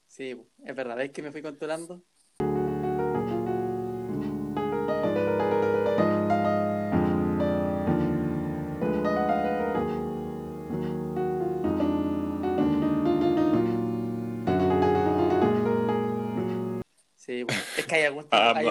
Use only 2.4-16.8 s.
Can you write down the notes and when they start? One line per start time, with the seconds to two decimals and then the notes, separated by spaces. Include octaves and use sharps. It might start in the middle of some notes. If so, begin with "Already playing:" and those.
Already playing: D2 D3 F#3 F#4 G#4
2.55 F#4
2.68 F#4
2.83 F#4
2.99 A#4
3.15 A#2 F#3 G#4
3.31 F4
3.46 F#4
4.09 D2 D3 G#3
4.57 G#4
4.72 A#4
4.88 D#5
5.03 G#2 F3 G#3 D5
5.16 B4
5.27 A#4
5.40 G#4
5.51 A#4
5.62 A#4
5.74 B4
5.86 D5
5.98 G#2 F3 G#3 D#5
6.30 F5
6.45 D#5
6.92 F2 D3 F3 G#3
7.40 D5
7.86 D#2 D3 F3
8.81 D2 D3 F3 G#3 B4
9.05 D#5
9.16 F#5
9.29 F5
9.44 B4
9.60 A#4
9.75 D#2 D#3 F#3 G#4
10.70 D#2 D#3 F#3
11.16 F#4
11.40 F4
11.64 F2 F3 G#3 D#4
11.80 D4
12.43 F#4
12.58 D#2 D3 G#3 D4
12.82 D#4
13.05 F4
13.21 F4
13.37 D#4
13.53 A#2 F#3 F4
14.47 F#2 D3 F#3 F#4
14.60 F#4
14.70 G#4
14.82 G#4
14.95 F#4
15.06 D#4
15.18 F4
15.30 F#4
15.42 A#2 G#3 G#4
15.65 A#4
15.89 G#4
16.36 A#2 F#3